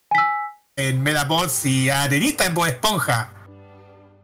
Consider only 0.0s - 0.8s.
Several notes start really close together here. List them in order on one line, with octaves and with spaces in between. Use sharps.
G#5 B6 E6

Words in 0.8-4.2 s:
en Medabots y a Arenita en Bob Esponja.